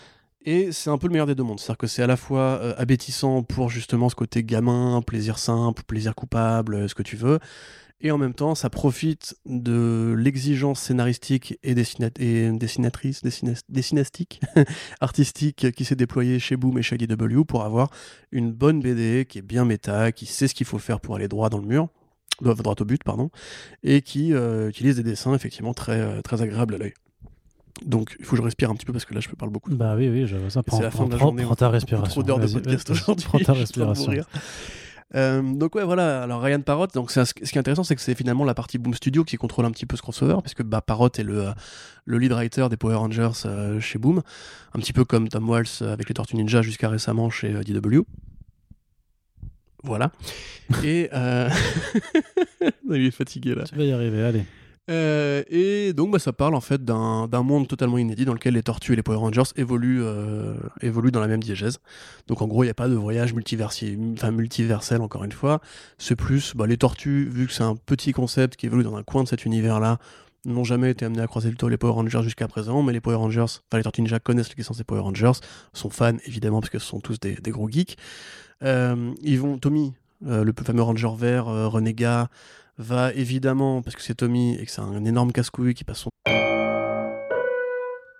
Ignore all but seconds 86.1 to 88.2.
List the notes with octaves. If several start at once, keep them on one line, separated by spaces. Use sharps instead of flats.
A1 C#5 D#5 C#7 D7 G7
B4 C5 F#6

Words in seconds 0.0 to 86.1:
Et c'est un peu le meilleur des deux mondes. C'est-à-dire que c'est à la fois euh, abétissant pour justement ce côté gamin, plaisir simple, plaisir coupable, euh, ce que tu veux. Et en même temps, ça profite de l'exigence scénaristique et, dessinatrice, dessinastique, artistique qui s'est déployée chez Boom et chez IDW pour avoir une bonne BD qui est bien méta, qui sait ce qu'il faut faire pour aller droit dans le mur, droit au but, pardon, et qui euh, utilise des dessins effectivement très, très agréables à l'œil. Donc, il faut que je respire un petit peu parce que là, je peux parler beaucoup. Bah oui, oui, je ça. Prends, la fin de la journée. Prends ta respiration. Trop d'heures de podcast aujourd'hui. Prends ta respiration. Euh, donc ouais voilà alors Ryan Parrott donc ce qui est intéressant c'est que c'est finalement la partie Boom Studio qui contrôle un petit peu ce crossover parce que bah, Parrott est le, le lead writer des Power Rangers euh, chez Boom un petit peu comme Tom Waltz avec les Tortues Ninja jusqu'à récemment chez euh, DW voilà et il est fatigué là tu vas y arriver allez euh, et donc bah, ça parle en fait d'un monde totalement inédit dans lequel les tortues et les Power Rangers évoluent, euh, évoluent dans la même diégèse. Donc en gros il n'y a pas de voyage enfin, multiversel encore une fois. C'est plus bah, les tortues, vu que c'est un petit concept qui évolue dans un coin de cet univers-là, n'ont jamais été amenés à croiser le les Power Rangers jusqu'à présent, mais les Power Rangers, les Tortues Ninja connaissent l'existence des Power Rangers, sont fans évidemment parce que ce sont tous des, gros geeks. Euh, ils vont, Tommy, le fameux Ranger vert, renégat, va évidemment, parce que c'est Tommy et que c'est un énorme casse-couille qui passe son